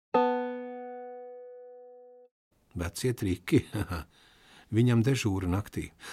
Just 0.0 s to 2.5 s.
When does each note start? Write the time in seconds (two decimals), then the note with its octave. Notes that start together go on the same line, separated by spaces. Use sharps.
0.14 B3 A5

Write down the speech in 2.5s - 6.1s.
Vecie triki, viņam dežūra naktī,